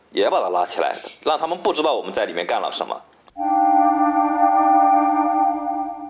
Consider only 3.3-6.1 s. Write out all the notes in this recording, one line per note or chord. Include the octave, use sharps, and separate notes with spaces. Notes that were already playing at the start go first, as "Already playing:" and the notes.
D4 D#4 F5 G5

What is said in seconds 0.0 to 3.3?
也把他拉起来，让他们不知道我们在里面干了什么。